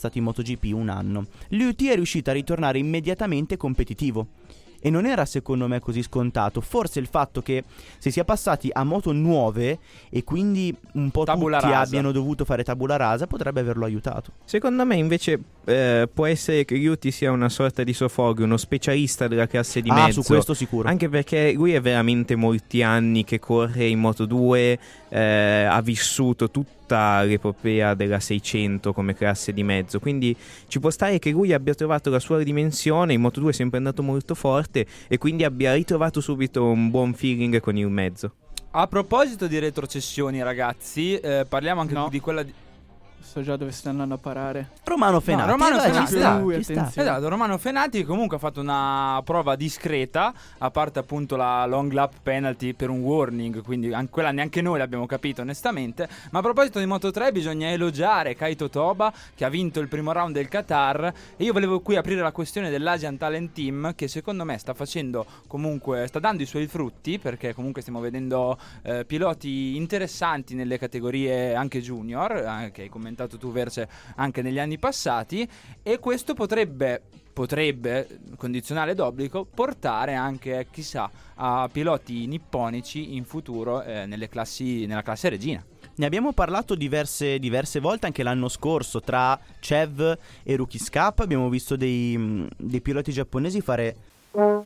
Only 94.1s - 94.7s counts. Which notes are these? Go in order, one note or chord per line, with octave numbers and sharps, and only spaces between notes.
G#3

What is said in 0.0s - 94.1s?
stato in MotoGP un anno. Luti è riuscito a ritornare immediatamente competitivo. E non era secondo me così scontato. Forse il fatto che si sia passati a moto nuove e quindi un po' Tabula tutti rasa. abbiano dovuto fare tabula rasa potrebbe averlo aiutato. Secondo me invece eh, può essere che Ryuti sia una sorta di Sofoghi, uno specialista della classe di ah, mezzo. su questo sicuro. Anche perché lui è veramente molti anni che corre in Moto 2, eh, ha vissuto tutta l'epopea della 600 come classe di mezzo, quindi ci può stare che lui abbia trovato la sua dimensione, in Moto 2 è sempre andato molto forte e quindi abbia ritrovato subito un buon feeling con il mezzo. A proposito di retrocessioni, ragazzi, eh, parliamo anche No. di quella di... So già dove sta andando a parare. Romano Fenati. Romano eh, dai, Fenati, ci sta, lui, ci. Esatto, Romano Fenati comunque ha fatto una prova discreta, a parte appunto la long lap penalty per un warning, quindi an- quella neanche noi l'abbiamo capito onestamente. Ma a proposito di Moto 3 bisogna elogiare Kaito Toba che ha vinto il primo round del Qatar e io volevo qui aprire la questione dell'Asian Talent Team che secondo me sta facendo comunque, sta dando i suoi frutti perché comunque stiamo vedendo eh, piloti interessanti nelle categorie anche junior, eh, che hai commentato tu Verce anche negli anni passati e questo potrebbe potrebbe, condizionale d'obbligo, portare anche, chissà, a piloti nipponici in futuro eh, classi, nella classe regina. Ne abbiamo parlato diverse, diverse volte anche l'anno scorso tra Chev e Rookies Cup. Abbiamo visto dei, dei piloti giapponesi fare